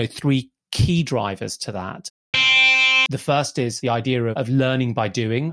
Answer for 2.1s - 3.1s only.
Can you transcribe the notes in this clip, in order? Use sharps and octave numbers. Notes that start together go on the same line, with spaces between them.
C4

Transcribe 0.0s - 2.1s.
know three key drivers to that.